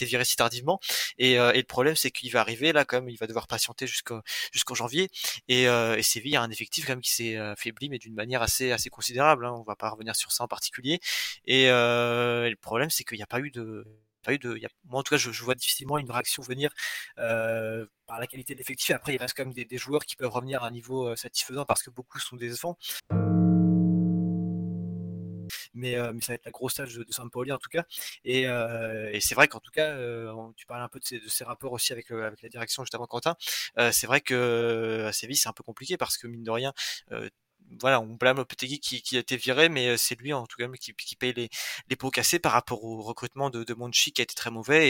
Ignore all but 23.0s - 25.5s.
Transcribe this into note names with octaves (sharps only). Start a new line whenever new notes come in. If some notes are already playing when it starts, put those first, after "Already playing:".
G#2 F3 A3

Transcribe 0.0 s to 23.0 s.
viré si tardivement. Et, euh, et le problème, c'est qu'il va arriver là, quand même, il va devoir patienter jusqu'en janvier. Et, euh, et Séville a un effectif quand même qui s'est affaibli, mais d'une manière assez assez considérable. Hein. On va pas revenir sur ça en particulier. Et, euh, et le problème, c'est qu'il n'y a pas eu de eu de, moi en tout cas, je, vois difficilement une réaction venir euh, par la qualité de l'effectif. Après, il reste quand même des, joueurs qui peuvent revenir à un niveau euh, satisfaisant parce que beaucoup sont décevants,